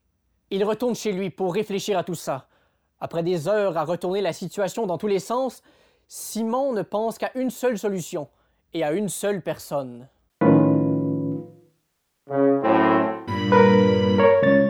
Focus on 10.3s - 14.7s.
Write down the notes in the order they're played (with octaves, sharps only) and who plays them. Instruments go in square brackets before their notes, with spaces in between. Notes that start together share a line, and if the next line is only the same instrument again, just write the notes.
[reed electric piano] A2 D#3 F3 C#4 F4 B4
[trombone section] C#3
F#2 A2 C4 E4
[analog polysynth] G2 A#2 B5
[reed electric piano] A#4 B4
A#4 C#5
C#2 C#5 A6